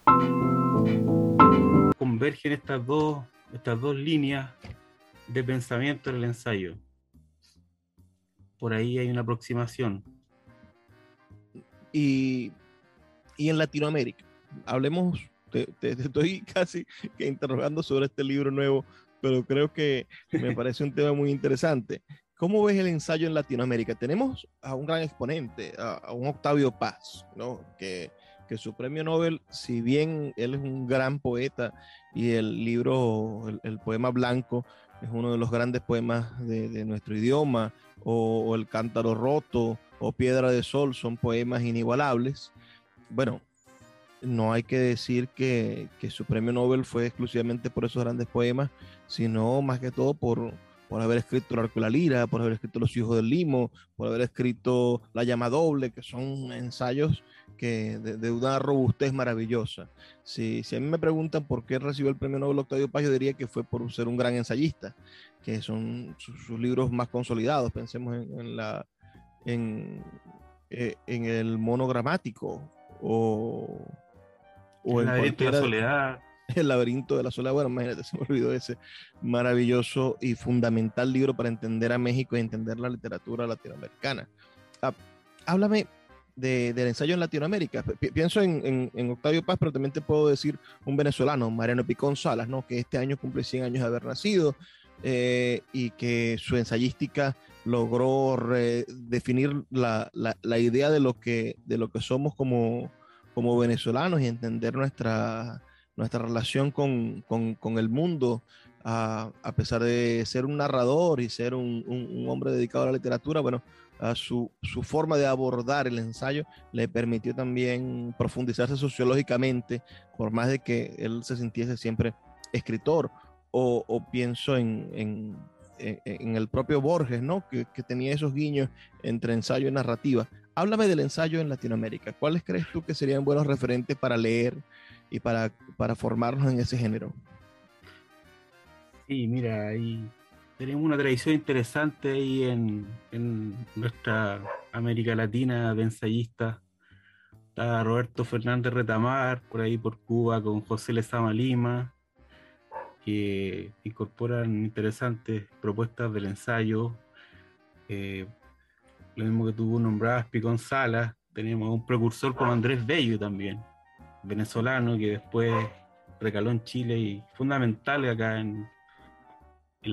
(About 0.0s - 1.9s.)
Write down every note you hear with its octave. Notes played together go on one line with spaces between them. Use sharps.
C3 F3 B3 C6 E6
C3 F3 B3
A2 E3 B3
A2 E3 B3
F2 D3 G3 B3 C6 E6
D3 G3 B3